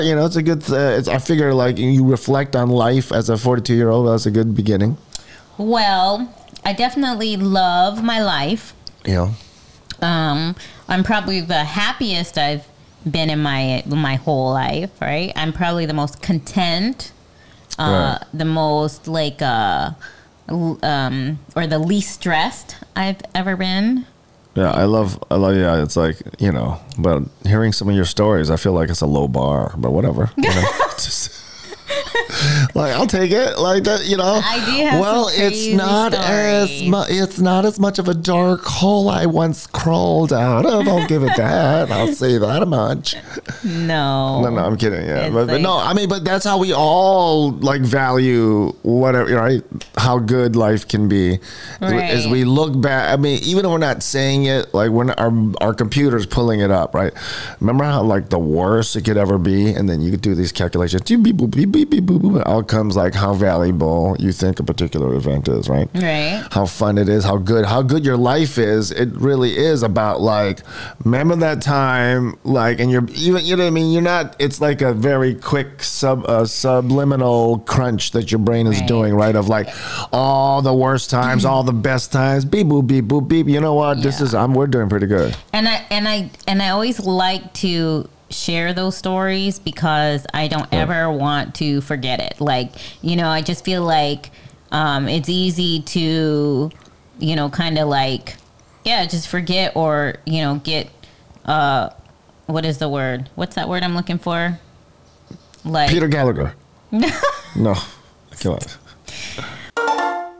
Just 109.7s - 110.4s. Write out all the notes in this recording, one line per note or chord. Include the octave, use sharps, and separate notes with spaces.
A#4
A5
F4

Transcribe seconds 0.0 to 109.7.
You know, it's a good. Uh, it's, I figure like you reflect on life as a 42 year old. That's a good beginning. Well, I definitely love my life. Yeah. Um, I'm probably the happiest I've been in my my whole life. Right? I'm probably the most content. Uh, Right. the most like uh, um, or the least stressed I've ever been. yeah, I love. I love. Yeah, it's like you know, but hearing some of your stories, I feel like it's a low bar. But whatever. You know, Just- like I'll take it. Like that, you know. I do have well, it's not as stories. mu- it's not as much of a dark hole I once crawled out of. I'll give it that. I'll say that much. No. No, no, I'm kidding. Yeah, but, but no, I mean, but that's how we all like value whatever, right? How good life can be, as we look back. I mean, even if we're not saying it, like when our our computer's pulling it up, right? Remember how like the worst it could ever be, and then you could do these calculations. Beep, beep, beep, beep, beep, boop, boop, Outcomes like how valuable you think a particular event is, right? Right. how fun it is, how good, how good your life is. It really is about like, remember that time, like, and you're even, you know what I mean. You're not. It's like a very quick sub uh, subliminal crunch that your brain is Right. doing, right? Of like all the worst times, all the best times. Beep boop beep boop beep. You know what? This is. I'm. We're doing pretty good. And I and I and I always like to share those stories because I don't ever want to forget it. Like, you know, I just feel like um, it's easy to, you know, kind of like, yeah, just forget or, you know, get, uh, what is the word? What's that word I'm looking for? Like, Peter Gallagher. no. Come on.